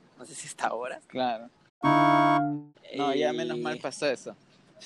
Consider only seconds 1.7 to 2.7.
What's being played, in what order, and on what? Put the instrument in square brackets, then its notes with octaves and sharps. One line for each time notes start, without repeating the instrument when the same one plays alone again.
[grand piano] D3 [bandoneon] D#4 E4 C#6 [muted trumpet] F5